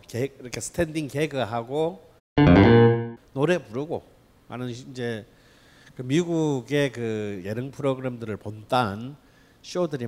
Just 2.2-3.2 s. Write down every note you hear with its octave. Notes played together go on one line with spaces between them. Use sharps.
D3
F2
G2
A#2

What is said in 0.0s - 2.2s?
개, 이렇게 스탠딩 개그하고